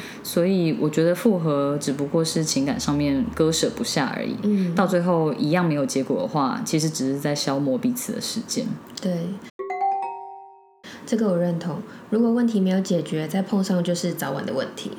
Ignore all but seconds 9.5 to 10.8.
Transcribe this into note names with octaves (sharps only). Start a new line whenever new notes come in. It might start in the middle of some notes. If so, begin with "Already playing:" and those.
G4
F#5
G5
A5
A#5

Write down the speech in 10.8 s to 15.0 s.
这个我认同。如果问题没有解决，再碰上就是早晚的问题。